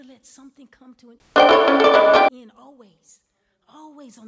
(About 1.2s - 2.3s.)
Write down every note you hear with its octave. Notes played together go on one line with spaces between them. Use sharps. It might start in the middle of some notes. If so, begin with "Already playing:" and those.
D4 C5 G5
E4 A4 C#5
C#4
A4 D5
G#3 E4
D4 F4 G4